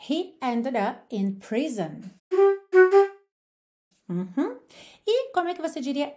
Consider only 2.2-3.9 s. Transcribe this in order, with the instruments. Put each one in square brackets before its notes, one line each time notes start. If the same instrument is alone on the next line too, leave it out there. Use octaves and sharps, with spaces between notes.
[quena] F#4
G4
F#4
G4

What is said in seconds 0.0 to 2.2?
He ended up in prison.